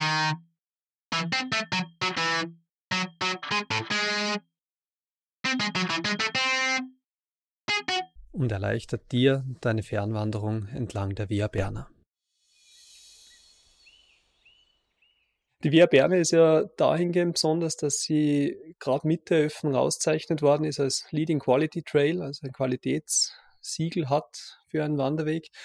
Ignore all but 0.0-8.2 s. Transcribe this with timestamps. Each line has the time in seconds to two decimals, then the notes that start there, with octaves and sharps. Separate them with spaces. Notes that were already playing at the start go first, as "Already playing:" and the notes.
Already playing: D#3
1.13 E3
1.33 C4
1.52 A3
1.73 F#3
2.02 F#3
2.18 E3
2.92 F#3
3.22 F#3
3.52 G#3
3.71 A2
3.91 G#3
5.46 C4
5.60 G#3
5.75 F#3
5.90 E3
6.05 G#3
6.20 A3
6.35 C4
7.70 G#4
7.89 F#4